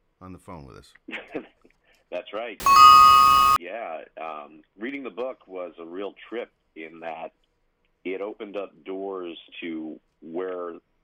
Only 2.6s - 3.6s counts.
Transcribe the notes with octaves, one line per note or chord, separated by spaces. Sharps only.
C#6
D#6